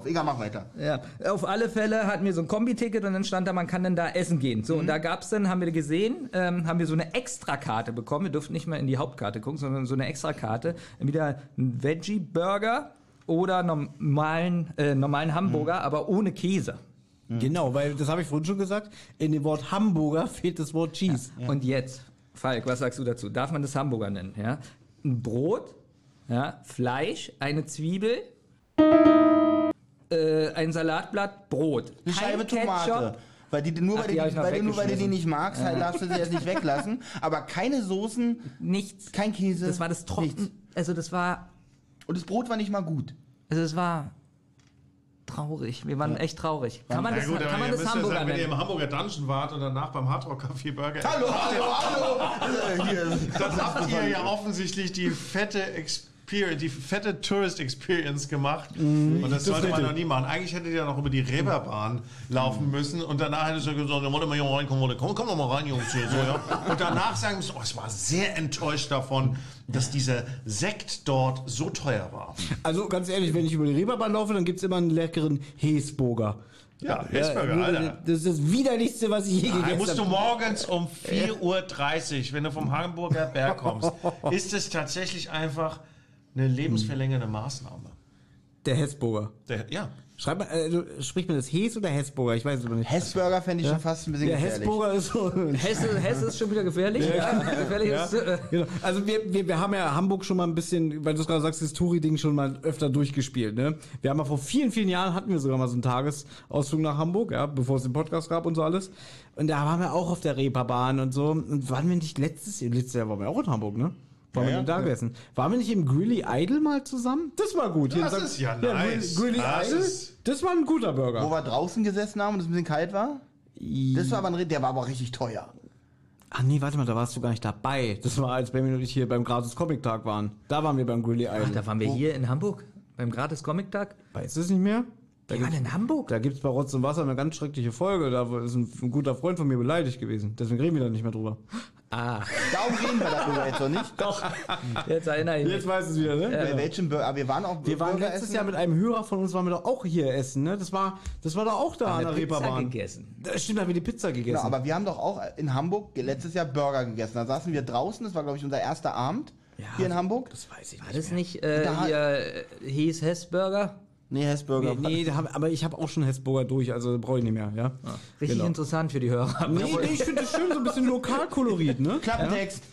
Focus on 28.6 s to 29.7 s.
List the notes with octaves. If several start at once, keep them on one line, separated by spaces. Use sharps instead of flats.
D#4
E4
D#4